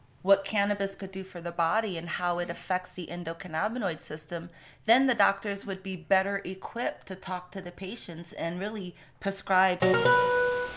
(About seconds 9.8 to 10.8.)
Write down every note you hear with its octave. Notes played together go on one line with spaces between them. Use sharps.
F#3
A#4
B4